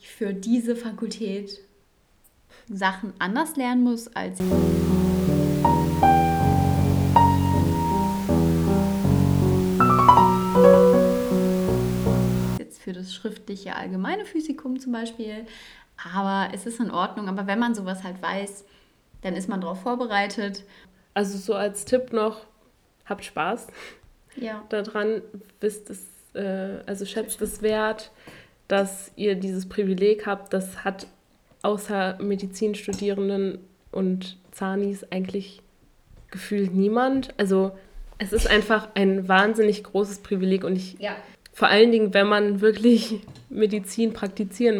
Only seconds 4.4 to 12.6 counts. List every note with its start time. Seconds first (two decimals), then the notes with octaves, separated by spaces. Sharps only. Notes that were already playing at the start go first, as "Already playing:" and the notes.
Already playing: F#3
4.51 E2
4.89 F#3
5.27 D3
5.64 E2 A#5
6.02 E2 G5
6.40 F#1
6.78 F#1
7.16 F#1 A#5
7.54 E2
7.91 G3
8.29 E2
8.67 G3
9.04 F#1
9.42 F#3
9.80 B2 E6
9.90 D6
9.99 C#6
10.08 B5
10.17 F#3 A#5
10.55 F#3 B4
10.64 C#5
10.73 B4
10.93 B3 C#5
11.31 F#3
11.68 B1
12.06 B1